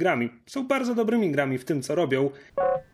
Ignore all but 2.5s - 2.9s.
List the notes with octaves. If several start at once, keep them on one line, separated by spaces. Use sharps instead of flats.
C5 C#5 F#5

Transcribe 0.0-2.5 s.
grami. Są bardzo dobrymi grami w tym, co robią.